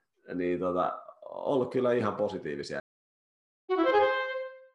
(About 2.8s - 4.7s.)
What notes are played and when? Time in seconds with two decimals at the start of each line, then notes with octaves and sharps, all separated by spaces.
3.69 F#4
3.77 E4
3.85 C5
3.93 G#4
4.01 C5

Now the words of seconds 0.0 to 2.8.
niin tota, ollut kyllä ihan positiivisia,